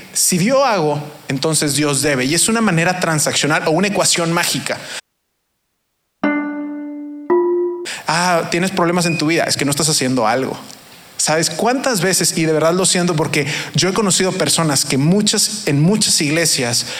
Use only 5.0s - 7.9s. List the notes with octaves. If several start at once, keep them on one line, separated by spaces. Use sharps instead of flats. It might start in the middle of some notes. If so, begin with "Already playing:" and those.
D4
F4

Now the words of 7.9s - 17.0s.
Ah, tienes problemas en tu vida, es que no estás haciendo algo. ¿Sabes cuántas veces? Y de verdad lo siento porque yo he conocido personas que muchas, en muchas iglesias